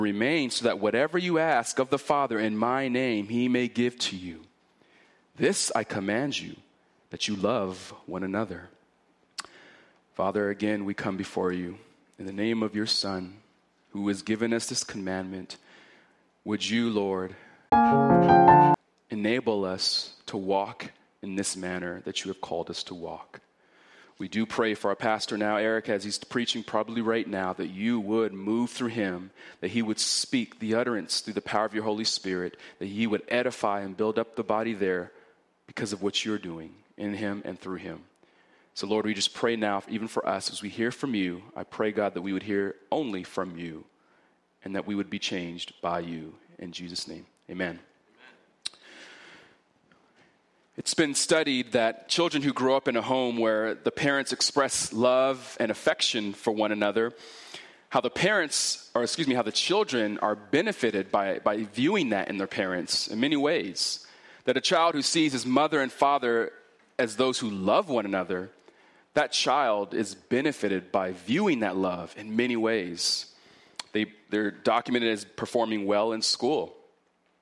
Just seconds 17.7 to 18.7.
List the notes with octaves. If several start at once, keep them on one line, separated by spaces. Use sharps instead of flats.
A#3 G#5
C#3
F3
F3 G5
D3 A5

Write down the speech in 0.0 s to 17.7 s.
remain, so that whatever you ask of the Father in my name, he may give to you. This I command you, that you love one another. Father, again, we come before you in the name of your Son, who has given us this commandment. Would you, Lord,